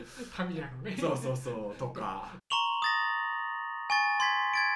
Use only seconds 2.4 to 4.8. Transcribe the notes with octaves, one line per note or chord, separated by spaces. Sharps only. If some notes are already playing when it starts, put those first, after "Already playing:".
A#5 C6 C#6 F7 F#7
D#6 A6 A#6
G#5 C#6 A6
C6 G#6 B6
G#6 A6 D7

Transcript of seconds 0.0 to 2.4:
ー、タミヤのね。そうそうそうとか。